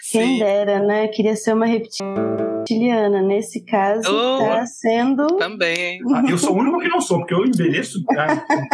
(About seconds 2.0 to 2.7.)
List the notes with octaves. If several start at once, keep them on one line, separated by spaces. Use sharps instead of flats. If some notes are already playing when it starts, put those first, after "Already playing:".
Already playing: G3
A2
A2